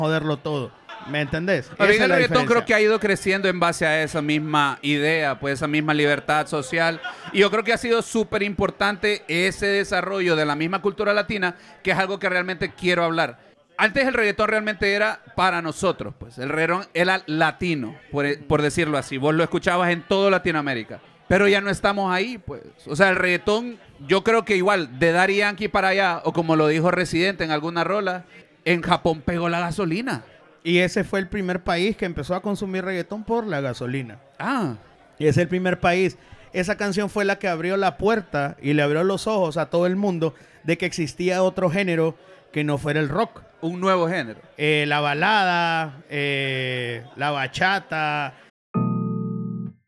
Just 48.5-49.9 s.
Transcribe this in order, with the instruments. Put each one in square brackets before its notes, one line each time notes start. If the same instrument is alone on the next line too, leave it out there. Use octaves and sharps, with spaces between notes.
[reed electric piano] B2 E3 F#3 A3 A4 D#6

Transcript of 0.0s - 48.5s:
joderlo todo. ¿Me entendés? Bien, el reggaetón creo que ha ido creciendo en base a esa misma idea, pues esa misma libertad social. Y yo creo que ha sido súper importante ese desarrollo de la misma cultura latina, que es algo que realmente quiero hablar. Antes el reggaetón realmente era para nosotros, pues el reggaetón era latino, por, por decirlo así. Vos lo escuchabas en toda Latinoamérica. Pero ya no estamos ahí, pues. O sea, el reggaetón, yo creo que igual, de Daddy Yankee para allá, o como lo dijo Residente en alguna rola, en Japón pegó la gasolina. Y ese fue el primer país que empezó a consumir reggaetón por la gasolina. Ah, Y es el primer país. Esa canción fue la que abrió la puerta y le abrió los ojos a todo el mundo de que existía otro género que no fuera el rock. Un nuevo género. Eh, la balada, eh, la bachata,